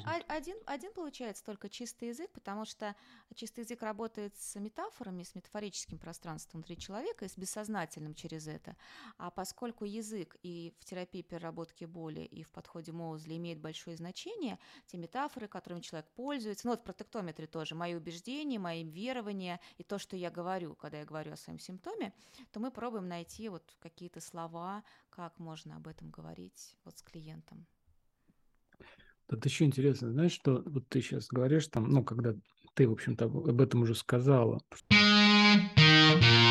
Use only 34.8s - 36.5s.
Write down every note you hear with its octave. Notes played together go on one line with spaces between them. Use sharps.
G#3
D#3
A#2